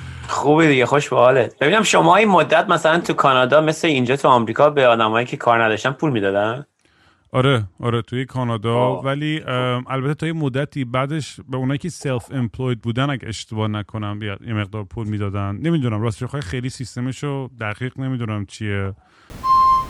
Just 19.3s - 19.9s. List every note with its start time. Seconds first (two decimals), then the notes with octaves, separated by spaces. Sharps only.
19.44 C6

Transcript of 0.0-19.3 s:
خوبه دیگه خوش به حالت. ببینم شما این مدت مثلا تو کانادا مثل اینجا تو آمریکا به آدمایی که کار نداشتن پول می‌دادن؟ آره آره توی کانادا. ولی البته تا یه مدتی بعدش به اونایی که سلف امپلوید بودن اگه اشتباه نکنم یه مقدار پول می‌دادن. نمی‌دونم راستش خواهی خیلی سیستمشو دقیق نمی‌دونم چیه.